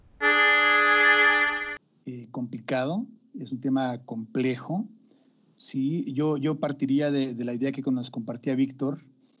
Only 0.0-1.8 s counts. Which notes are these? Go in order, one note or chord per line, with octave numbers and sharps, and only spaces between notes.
D4 G#4